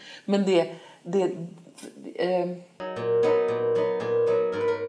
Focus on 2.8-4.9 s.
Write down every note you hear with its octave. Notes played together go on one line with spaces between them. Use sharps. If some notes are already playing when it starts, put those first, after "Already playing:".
Already playing: F#3 D#4 G#4
A#2
F#3 B3 D#4
A#2
F#3 B3 D#4
A#2 G#4
F#3 B3 D#4
G#2 A#4
B4
A#4